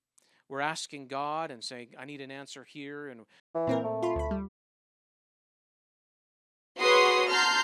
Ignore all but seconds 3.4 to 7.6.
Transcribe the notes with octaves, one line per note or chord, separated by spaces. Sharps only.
E3
A#2 C4 A#4
A3
F4 B5 C6
D2 B5
G3
F#4 G#4 B4 C#5 C6 D#6
A5 A#5 C6 F6 G6